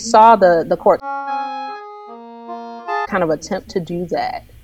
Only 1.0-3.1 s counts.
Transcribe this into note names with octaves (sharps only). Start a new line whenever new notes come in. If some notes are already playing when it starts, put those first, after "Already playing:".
Already playing: C#4
C4 G#5
G#4
A#3
F4
G#4 A5